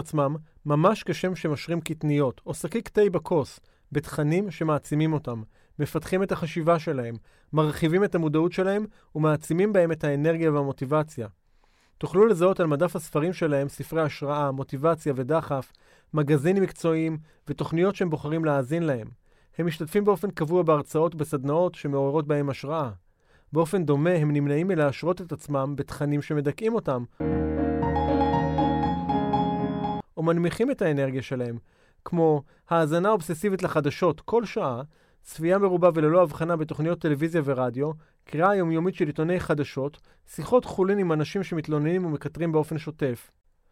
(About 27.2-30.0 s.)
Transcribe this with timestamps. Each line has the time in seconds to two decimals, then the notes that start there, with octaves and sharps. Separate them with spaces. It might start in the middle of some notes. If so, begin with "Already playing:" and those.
Already playing: D#2 D#3 A#3 C#4
27.32 D#2
27.57 D#3 A#3 C#4
27.82 D#2 A#5
27.96 G#5
28.08 D#3 A#3 C#4
28.21 G#5
28.33 D#2 A#5
28.58 D#3 A#3 C#4 G#5
28.83 F2 G#5
29.09 C#3 G#3 G#5
29.33 F2 G#5
29.59 C#3 G#3
29.84 G#5